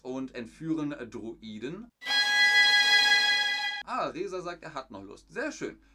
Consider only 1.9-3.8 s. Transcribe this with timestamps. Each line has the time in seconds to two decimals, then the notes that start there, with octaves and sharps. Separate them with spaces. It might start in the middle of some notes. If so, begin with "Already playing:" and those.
2.05 G#5 B6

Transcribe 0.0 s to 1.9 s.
und entführen Druiden.